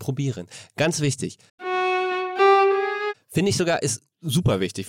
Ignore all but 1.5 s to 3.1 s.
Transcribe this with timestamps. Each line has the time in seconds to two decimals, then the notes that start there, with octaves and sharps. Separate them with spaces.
1.63 F#4
2.37 G4
2.74 G#4